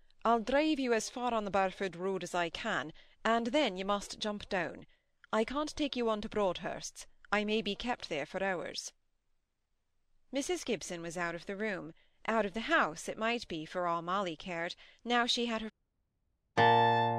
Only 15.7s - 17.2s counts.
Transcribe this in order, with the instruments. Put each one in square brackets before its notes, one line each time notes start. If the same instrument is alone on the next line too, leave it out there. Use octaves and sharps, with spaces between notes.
[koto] A#2 [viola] A5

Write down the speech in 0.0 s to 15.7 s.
I'll drive you as far on the Barford road as I can, and then you must jump down. I can't take you on to Broadhurst's. I may be kept there for hours. Mrs. Gibson was out of the room, out of the house, it might be, for all Molly cared, now she had her